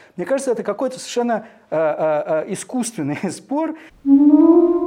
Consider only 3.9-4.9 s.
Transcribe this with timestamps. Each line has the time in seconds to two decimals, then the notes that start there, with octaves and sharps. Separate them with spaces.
4.05 C#4
4.17 D4
4.29 D#4
4.40 E4
4.53 F4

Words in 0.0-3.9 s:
Мне кажется, это какой-то совершенно э, э, э искусственный спор.